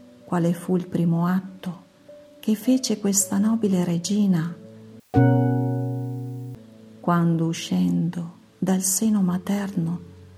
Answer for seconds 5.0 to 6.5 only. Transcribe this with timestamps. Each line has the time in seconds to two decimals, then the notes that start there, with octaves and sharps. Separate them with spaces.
5.14 B2 C#4 A#4 F#5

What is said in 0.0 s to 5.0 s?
quale fu il primo atto che fece questa nobile regina